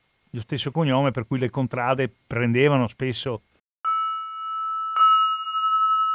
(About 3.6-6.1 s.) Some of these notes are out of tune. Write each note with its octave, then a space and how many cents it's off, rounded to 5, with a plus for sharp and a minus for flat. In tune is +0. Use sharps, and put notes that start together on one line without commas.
E6 -15
E6 -30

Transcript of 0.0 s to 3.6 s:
lo stesso cognome, per cui le contrade prendevano spesso